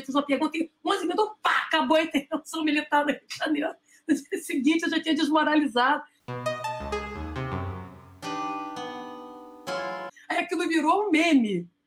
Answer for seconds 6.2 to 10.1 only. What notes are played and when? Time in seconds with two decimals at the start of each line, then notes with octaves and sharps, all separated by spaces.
6.28 B2
6.46 D#5
6.64 A5
6.80 C#2
6.92 G#4
7.16 D#2
7.36 C3
7.52 F#2
8.22 D4 D#4 G4 B4
8.76 B3
9.67 F#3 G#3 E4 F4